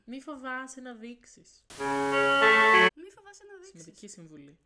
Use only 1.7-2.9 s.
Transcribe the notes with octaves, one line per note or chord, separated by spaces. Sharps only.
C#3
C#4
A3
F#3